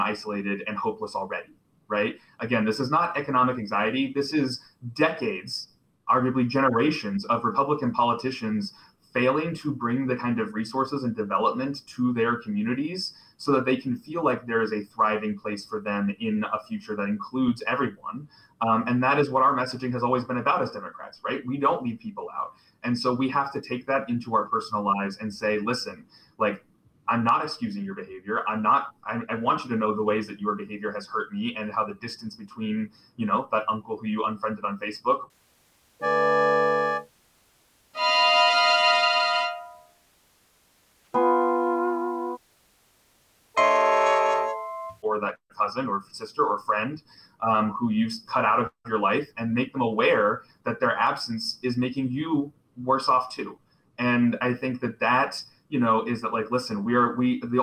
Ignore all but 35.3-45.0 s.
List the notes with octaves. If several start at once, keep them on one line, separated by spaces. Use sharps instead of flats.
D3 A3 B4 D5 G#5
D#5 F5 B5 F6
B3 F4 G#5 C6
D#2 A4 C#5 D#5 E5 C6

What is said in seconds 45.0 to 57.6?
or that cousin or sister or friend um, who you've cut out of your life and make them aware that their absence is making you worse off too. And I think that that, you know, is that like, listen, we are, we, the